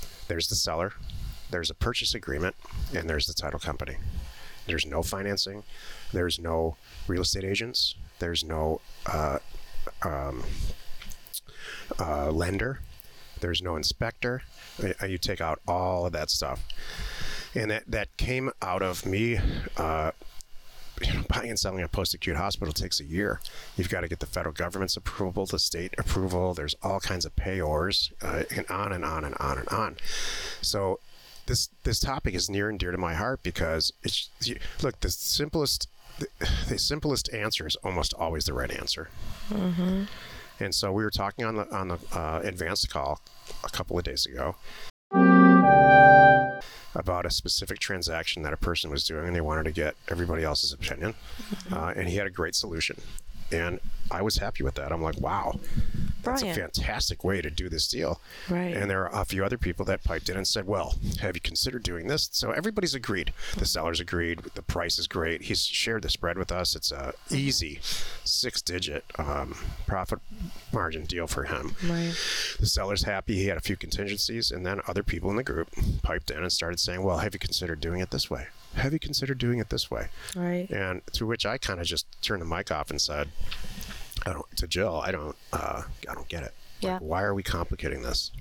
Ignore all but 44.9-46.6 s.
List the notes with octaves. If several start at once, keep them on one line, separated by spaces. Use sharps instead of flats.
F#3 A#3 C4 G4
D2 C3 D5 G5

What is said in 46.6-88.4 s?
about a specific transaction that a person was doing, and they wanted to get everybody else's opinion. Uh, and he had a great solution, and I was happy with that. I'm like, wow, that's a fantastic way to do this deal. Right. And there are a few other people that piped in and said, well, have you considered doing this? So everybody's agreed. The sellers agreed. The price is great. He's shared the spread with us. It's a easy six-digit um, profit margin deal for him. Right. The seller's happy. He had a few contingencies, and then other people in the group piped in and started saying, "Well, have you considered doing it this way? Have you considered doing it this way?" Right. And to which I kind of just turned the mic off and said, "I don't." To Jill, I don't. Uh, I don't get it. Yeah. Like, why are we complicating this?